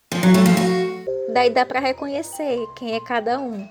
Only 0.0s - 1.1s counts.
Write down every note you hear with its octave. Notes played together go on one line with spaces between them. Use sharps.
F3
F#3
A3
F3
F#4